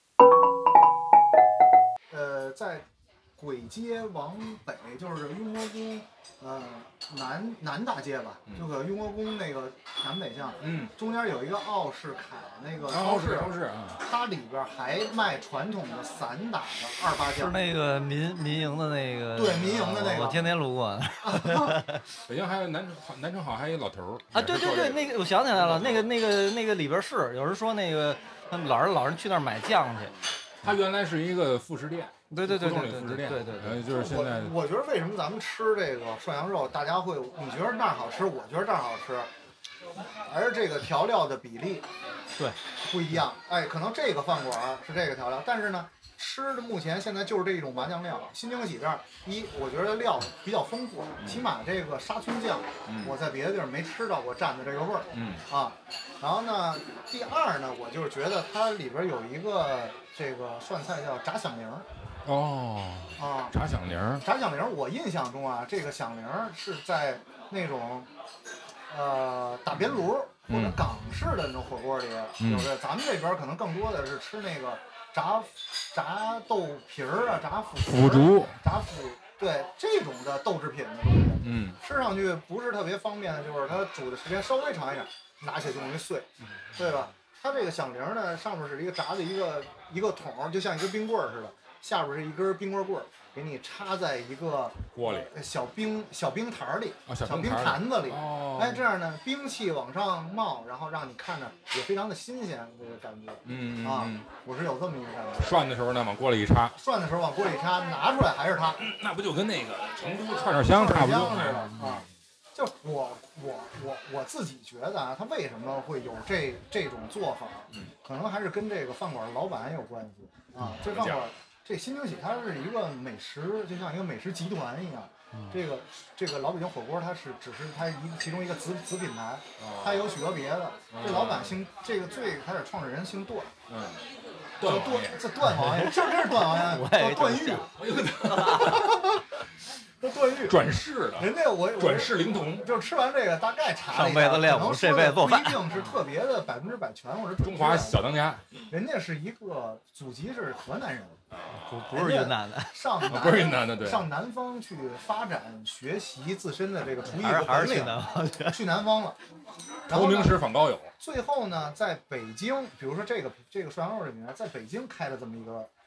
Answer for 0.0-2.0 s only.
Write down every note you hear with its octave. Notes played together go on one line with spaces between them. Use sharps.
C#4 B4 B5
C#6
B5
B5
G#5
B5
G#5
D#5
F#5
F#5
F#5